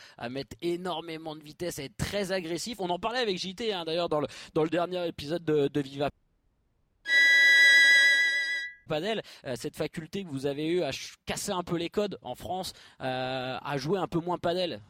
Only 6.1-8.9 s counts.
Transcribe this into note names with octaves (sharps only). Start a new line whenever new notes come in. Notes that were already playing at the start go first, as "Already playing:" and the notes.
G#6 B6